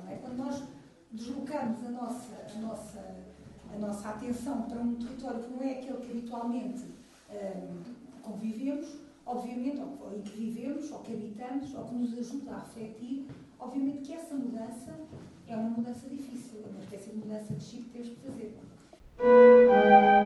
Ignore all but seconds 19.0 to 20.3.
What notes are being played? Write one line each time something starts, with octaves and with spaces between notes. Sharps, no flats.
A#3 B4
G#3 G5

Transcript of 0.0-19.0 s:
não é? Quando nós deslocamos a nossa, a nossa, a nossa atenção para um território que não é aquele que habitualmente hum, convivemos, obviamente, ou, em que vivemos, ou que habitamos, ou que nos ajuda a refletir, obviamente que essa mudança é uma mudança difícil, é uma espécie de mudança de chip que temos que fazer.